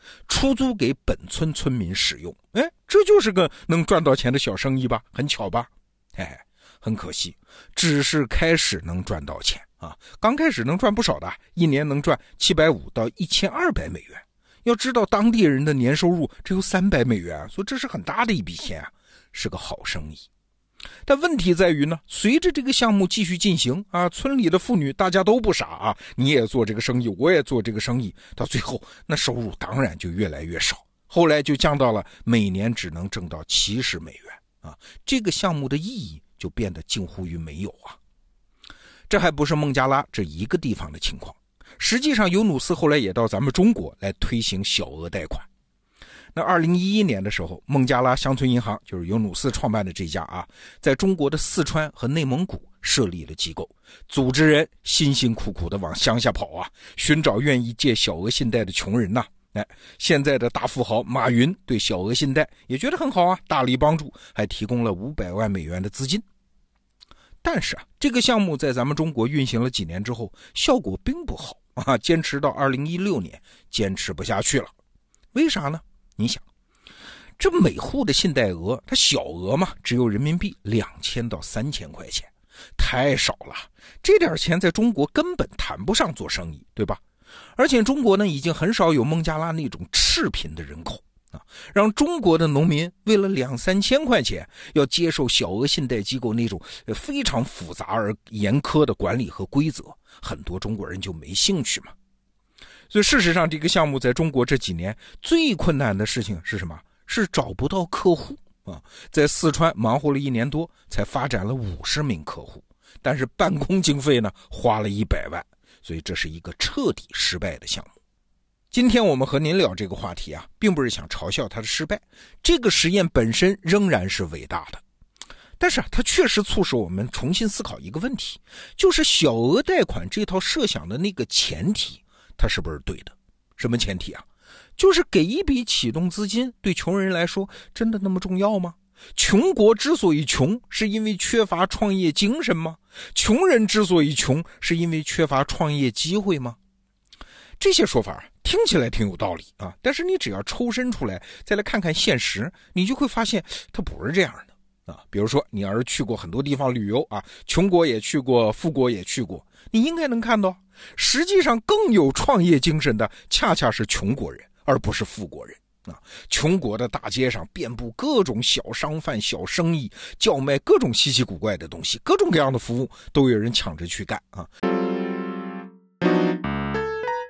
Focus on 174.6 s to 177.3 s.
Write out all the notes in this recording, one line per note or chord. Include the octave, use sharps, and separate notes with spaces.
F#3 G3 C4 F4 A4
F3 F#3 B3 D4 D#4 F#4
C#2
A4 G#6
B4 A#5